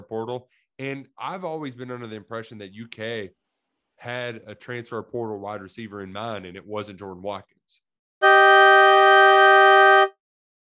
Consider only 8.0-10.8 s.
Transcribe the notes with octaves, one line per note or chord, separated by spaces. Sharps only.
G4 D#5 G6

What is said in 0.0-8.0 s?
portal. And I've always been under the impression that UK had a transfer portal wide receiver in mind, and it wasn't Jordan Watkins.